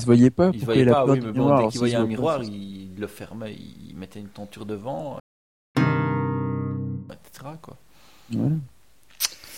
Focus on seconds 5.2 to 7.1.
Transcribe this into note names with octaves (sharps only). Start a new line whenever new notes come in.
G2 C3 D#3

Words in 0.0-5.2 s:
se voyaient pas. ils se voyaient pas, peur oui, mais bon, miroir, dès qu'ils voyaient un miroir, ils le fermaient, ils mettaient une tenture devant,